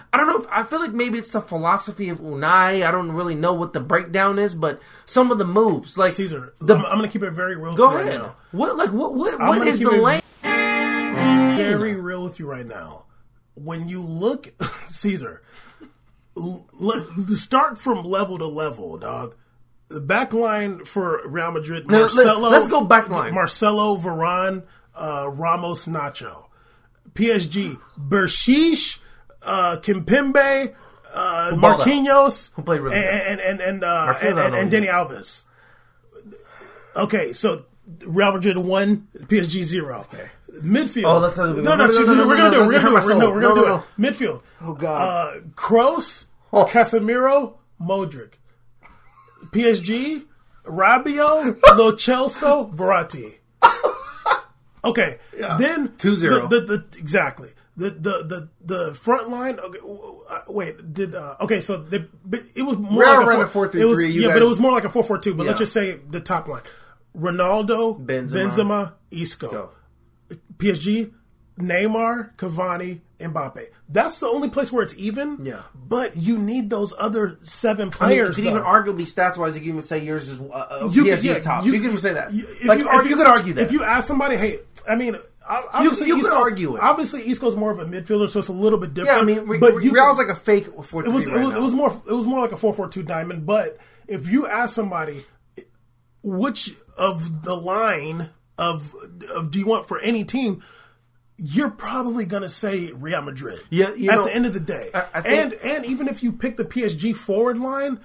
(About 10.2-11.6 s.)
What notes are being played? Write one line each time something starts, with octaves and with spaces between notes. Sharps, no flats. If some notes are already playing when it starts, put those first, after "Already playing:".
A#3 D4 G#4
C3 F3 C4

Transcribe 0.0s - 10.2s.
I don't know. If, I feel like maybe it's the philosophy of Unai. I don't really know what the breakdown is, but some of the moves, like Caesar, the I'm, I'm going to keep it very real. go with you ahead. Right now. What like what what I'm what keep the it lane?